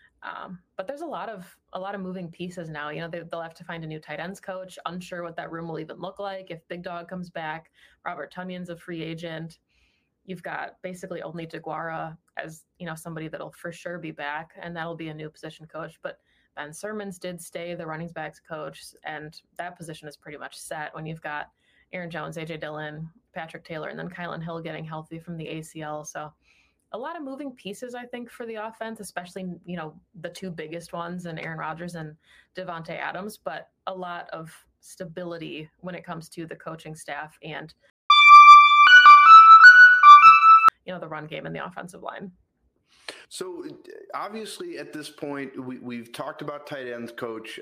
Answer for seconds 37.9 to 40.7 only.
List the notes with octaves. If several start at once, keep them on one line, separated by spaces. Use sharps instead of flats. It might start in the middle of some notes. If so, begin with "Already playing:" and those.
D6
F#6
D6
E6
E6
F#6
D6
E6
E6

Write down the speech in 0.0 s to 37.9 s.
Um, but there's a lot of a lot of moving pieces now. You know, they, will have to find a new tight ends coach. Unsure what that room will even look like if Big Dog comes back. Robert Tonyan's a free agent. You've got basically only DeGuara as you know somebody that'll for sure be back, and that'll be a new position coach. But Ben Sirmans did stay the running backs coach, and that position is pretty much set when you've got Aaron Jones, AJ Dillon, Patrick Taylor, and then Kylin Hill getting healthy from the ACL. So a lot of moving pieces, I think, for the offense, especially, you know, the two biggest ones and Aaron Rodgers and Davante Adams, but a lot of stability when it comes to the coaching staff and,